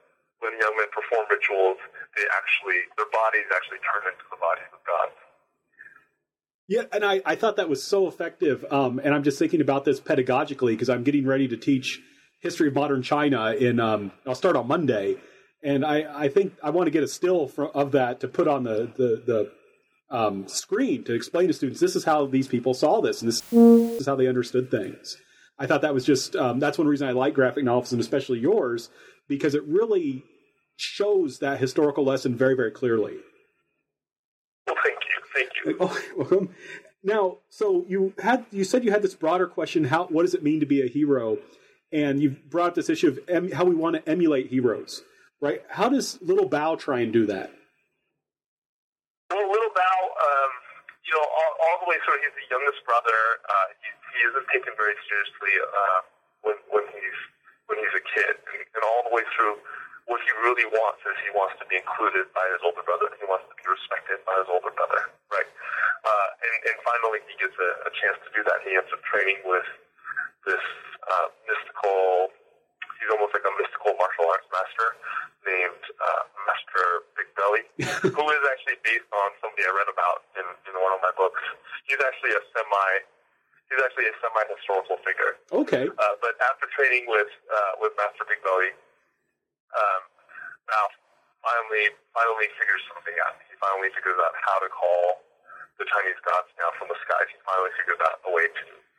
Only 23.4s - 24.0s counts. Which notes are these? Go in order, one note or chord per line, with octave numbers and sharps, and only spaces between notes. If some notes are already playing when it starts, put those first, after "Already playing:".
A#3